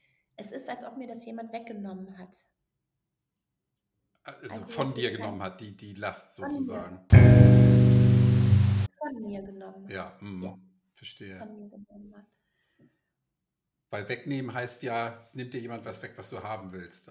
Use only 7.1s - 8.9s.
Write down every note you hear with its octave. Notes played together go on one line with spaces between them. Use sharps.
G2 B2